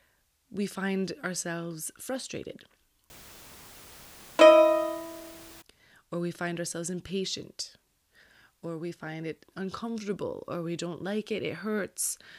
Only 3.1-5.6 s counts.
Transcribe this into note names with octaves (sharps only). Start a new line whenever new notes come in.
E4 D#5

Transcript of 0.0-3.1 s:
we find ourselves frustrated,